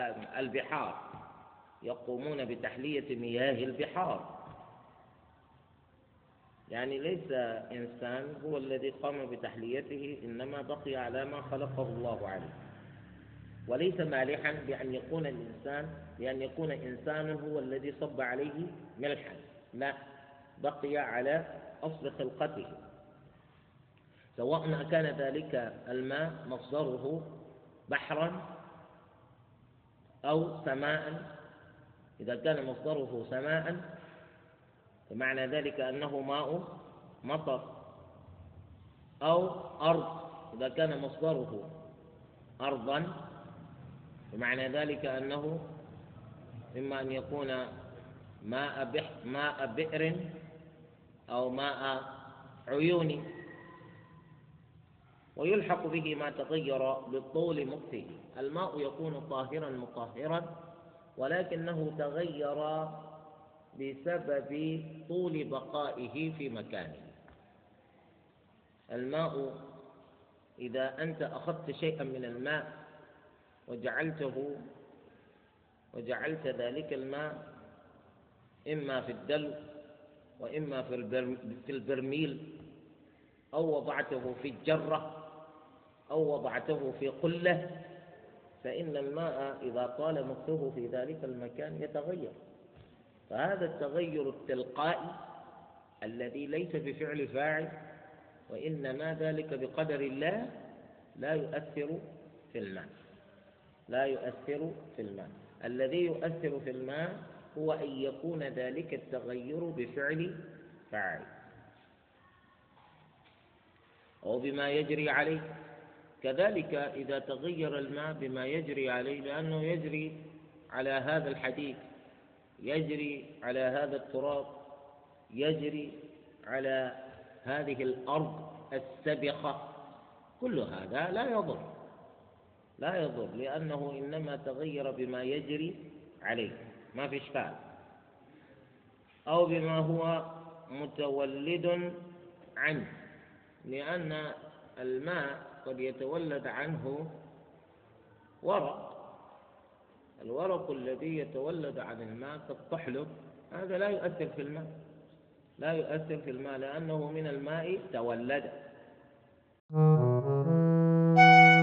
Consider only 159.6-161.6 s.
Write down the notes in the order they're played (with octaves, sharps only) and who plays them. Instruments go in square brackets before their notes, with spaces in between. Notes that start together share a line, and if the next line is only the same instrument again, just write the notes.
[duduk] D#3
B2
C#3
E3
[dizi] F#5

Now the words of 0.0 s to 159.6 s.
البحار. يقومون بتحلية مياه البحار. يعني ليس إنسان هو الذي قام بتحليته إنما بقي على ما خلقه الله عليه. وليس مالحا بأن يكون الإنسان بأن يكون إنسان هو الذي صب عليه ملحا. لا بقي على أصل خلقته. سواء كان ذلك الماء مصدره بحرا أو سماء. إذا كان مصدره سماء فمعنى ذلك أنه ماء مطر أو أرض إذا كان مصدره أرضا فمعنى ذلك أنه إما أن يكون ماء ماء بئر أو ماء عيون. ويلحق به ما تغير بالطول مكته الماء يكون طاهرا مطهرا ولكنه تغير بسبب طول بقائه في مكانه. الماء إذا أنت أخذت شيئا من الماء وجعلته وجعلت ذلك الماء إما في الدلو وإما في البرميل أو وضعته في الجرة أو وضعته في قلة فإن الماء إذا طال مكثه في ذلك المكان يتغير. فهذا التغير التلقائي الذي ليس بفعل فاعل وإنما ذلك بقدر الله لا يؤثر في الماء. لا يؤثر في الماء. الذي يؤثر في الماء هو أن يكون ذلك التغير بفعل فاعل. أو بما يجري عليه. كذلك إذا تغير الماء بما يجري عليه لأنه يجري على هذا الحديد يجري على هذا التراب يجري على هذه الأرض السبخة كل هذا لا يضر لا يضر لأنه إنما تغير بما يجري عليه. ما في إشكال أو بما هو متولد عنه لأن الماء قد يتولد عنه ورق الورق الذي يتولد عن الماء كالطحلب هذا لا يؤثر في الماء. لا يؤثر في الماء لأنه من الماء تولد.